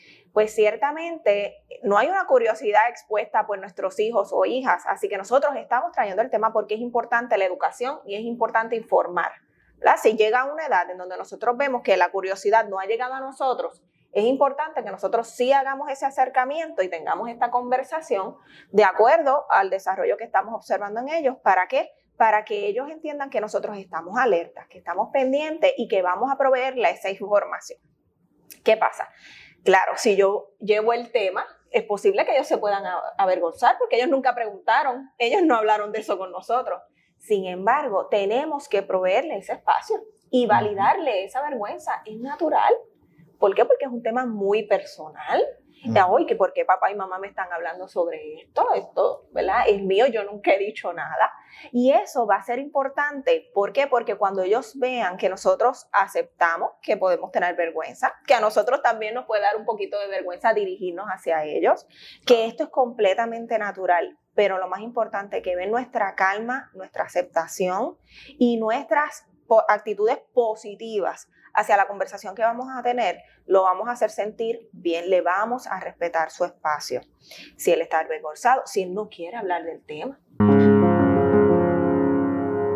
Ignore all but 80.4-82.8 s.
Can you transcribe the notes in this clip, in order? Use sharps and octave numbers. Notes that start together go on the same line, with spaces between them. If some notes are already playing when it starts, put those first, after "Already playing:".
Already playing: G#2
C#3
G#3
F3
F#2
C#3
G#3
F3